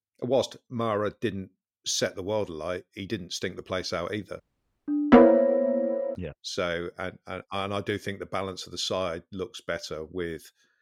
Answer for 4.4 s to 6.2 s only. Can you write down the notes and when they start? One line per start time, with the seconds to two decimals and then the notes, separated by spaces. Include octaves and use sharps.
4.88 D4
5.12 A#3 B3 E4 C5 C#5 A#6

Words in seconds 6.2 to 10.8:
Yeah. So, and, and, and I do think the balance of the side looks better with